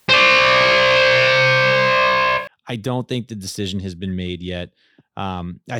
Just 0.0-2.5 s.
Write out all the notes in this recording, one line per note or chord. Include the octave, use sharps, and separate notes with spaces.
C5 D5